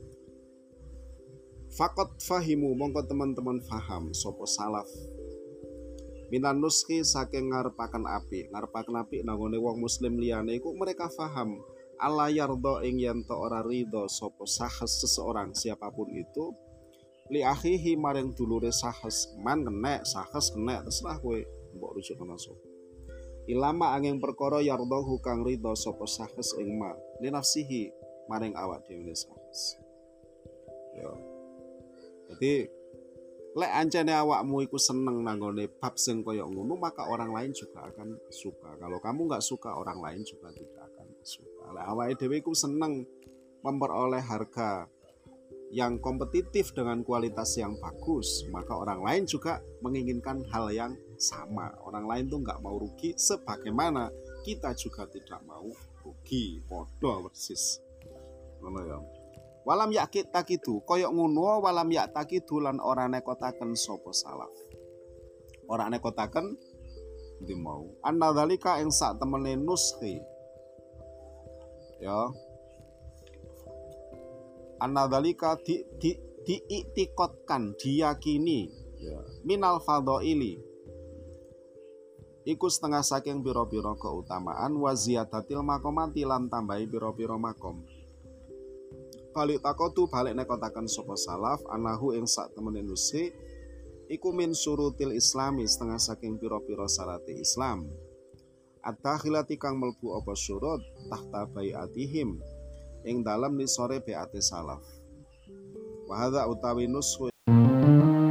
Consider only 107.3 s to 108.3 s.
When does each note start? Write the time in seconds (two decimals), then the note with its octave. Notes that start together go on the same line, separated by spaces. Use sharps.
107.47 A#2
107.65 C3
107.83 D3
108.00 D#3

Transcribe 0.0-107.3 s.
Fakot fahimu mongko teman-teman faham sopo salaf. Minan nuski saking ngarepaken api. Ngarepaken api nangone wong muslim liyane iku mereka faham Allah yardo ing yen ora ridho sopo sahas seseorang siapa pun itu li akhihi maring dulure sahes man kena sahes kena terserah kowe mbok rujuk ana sapa. Ilama angin perkara yardahu kang ridho sapa sahes ing ma li nafsihi maring awak dhewe sahes ya. Jadi lek ancene awakmu iku seneng nanggone bab sing kaya ngono maka orang lain juga akan suka kalau kamu nggak suka orang lain juga tidak akan suka lek awake dhewe iku seneng memperoleh harga yang kompetitif dengan kualitas yang bagus, maka orang lain juga menginginkan hal yang sama. Orang lain tuh nggak mau rugi, sebagaimana kita juga tidak mau rugi. Podo persis. Ngono ya. Walam yakit takidu, koyok ngono walam yak takidu lan ora nekotaken sopo salaf. Ora nekotaken di mau. Anda dalika ing sak temene nuskhi. Ya, anadalika di, di, diiktikotkan diyakini ya, minal fadhaili iku setengah saking biro-biro keutamaan wa ziyadatil makomati lan tambahi biro-biro makom balik takotu balik nekotakan sopo salaf anahu ing sak temen nusi iku min surutil islami setengah saking biro-biro sarati islam. At-takhilati kang melbu apa surut tahta bayatihim ing dalam sore beate salaf. Wahada utawi nusku